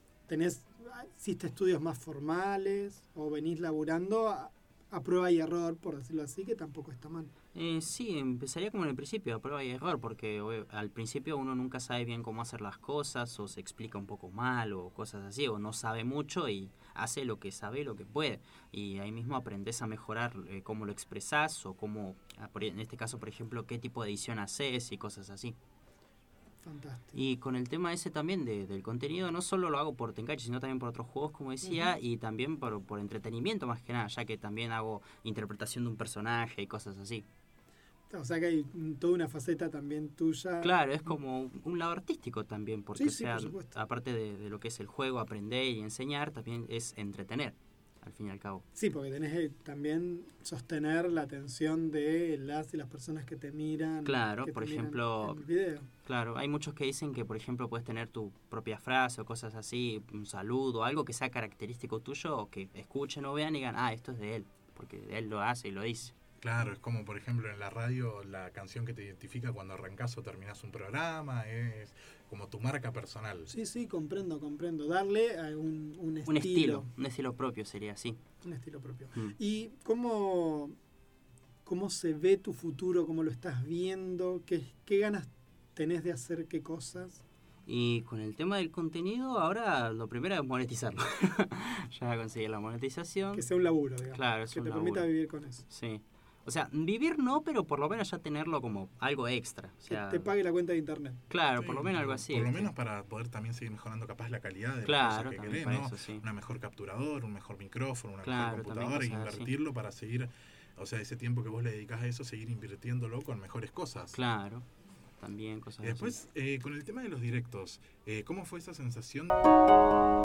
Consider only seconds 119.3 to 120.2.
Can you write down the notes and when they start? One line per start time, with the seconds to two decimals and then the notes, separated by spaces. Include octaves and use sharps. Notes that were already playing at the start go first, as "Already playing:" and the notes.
Already playing: F#3 D#5 F#5
119.44 D#4 C#5
119.67 G#3 F#5
119.91 G#3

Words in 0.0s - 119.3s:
¿Tenés, hiciste estudios más formales o venís laburando a, prueba y error, por decirlo así, que tampoco está mal? Eh, sí, empezaría como en el principio, a prueba y error, porque al principio uno nunca sabe bien cómo hacer las cosas, o se explica un poco mal, o cosas así, o no sabe mucho y hace lo que sabe y lo que puede. Y ahí mismo aprendes a mejorar eh, cómo lo expresás, o cómo, ah, por- en este caso, por ejemplo, qué tipo de edición haces y cosas así. Fantástico. Y con el tema ese también de- del contenido, no solo lo hago por Tenkaichi, sino también por otros juegos, como decía, y también por, por entretenimiento más que nada, ya que también hago interpretación de un personaje y cosas así. O sea que hay toda una faceta también tuya. Claro, es como un- lado artístico también, porque Sí, o sí, sea, por aparte de, de lo que es el juego, aprender y enseñar, también es entretener, al fin y al cabo. Sí, porque tenés que también sostener la atención de las y las personas que te miran. Claro, que por ejemplo, en el video. Claro, hay muchos que dicen que, por ejemplo, puedes tener tu propia frase o cosas así, un saludo, algo que sea característico tuyo, o que escuchen o vean y digan, ah, esto es de él, porque él lo hace y lo dice. Claro, es como por ejemplo en la radio la canción que te identifica cuando arrancás o terminás un programa, es como tu marca personal. Sí, sí, comprendo, comprendo. Darle a un, un estilo. Un estilo, un estilo propio sería así. Un estilo propio. Mm. ¿Y cómo, cómo se ve tu futuro? ¿Cómo lo estás viendo? ¿Qué, qué ganas tenés de hacer qué cosas? Y con el tema del contenido, ahora lo primero es monetizarlo. ya conseguir la monetización. Que sea un laburo, digamos. Claro, es que un te laburo. permita vivir con eso. Sí. O sea, vivir no, pero por lo menos ya tenerlo como algo extra. O Que sea, te pague la cuenta de internet. Claro, Sí, por lo menos algo así. Por lo menos para poder también seguir mejorando capaz la calidad de Claro, que querés, ¿no? eso, sí. Una mejor capturador, un mejor micrófono, una Claro, mejor computadora así. invertirlo para seguir, o sea, ese tiempo que vos le dedicás a eso, seguir invirtiéndolo con mejores cosas. Claro. También, cosas después, eh, con el tema de los directos, eh, ¿cómo fue esa sensación